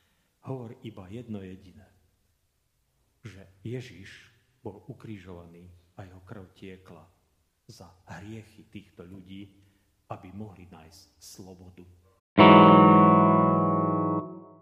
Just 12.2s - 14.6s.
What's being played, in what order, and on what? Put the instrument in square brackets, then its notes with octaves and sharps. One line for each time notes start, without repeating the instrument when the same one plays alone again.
[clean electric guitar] G#2 E3 F#3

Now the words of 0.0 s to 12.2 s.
Hovor iba jedno jediné. Že Ježiš bol ukrižovaný a jeho krv tiekla za hriechy týchto ľudí, aby mohli nájsť slobodu,